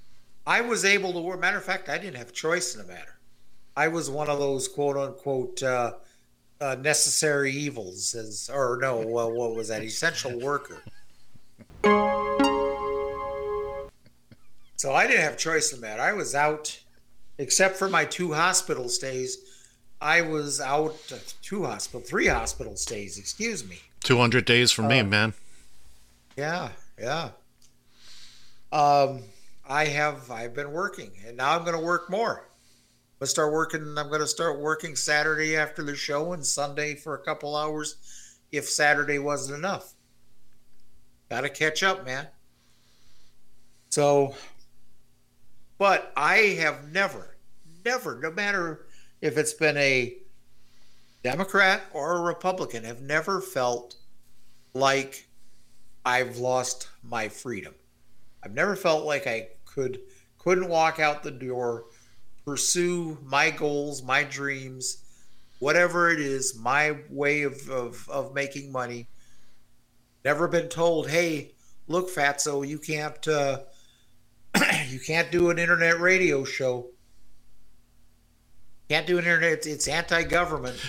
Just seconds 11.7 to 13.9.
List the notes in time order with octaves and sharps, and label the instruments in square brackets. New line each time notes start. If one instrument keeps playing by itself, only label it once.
[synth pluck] G#3 C#7 [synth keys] G#4 C#5 C6
[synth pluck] C#4 A#5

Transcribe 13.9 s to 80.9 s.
So I didn't have a choice in the matter. I was out, except for my two hospital stays. I was out uh, two hospital, three hospital stays. Excuse me. 200 days for me, man. Yeah, yeah. Um, I have I've been working, and now I'm going to work more. I'm gonna start working. I'm going to start working Saturday after the show and Sunday for a couple hours, if Saturday wasn't enough. Got to catch up, man. So, but I have never, never, no matter if it's been a Democrat or a Republican, have never felt like I've lost my freedom. I've never felt like I could couldn't walk out the door, pursue my goals, my dreams, whatever it is, my way of, of, of making money. Never been told, hey, look, Fatso, you can't uh, you can't do an internet radio show. Can't do an internet. It's, it's anti-government.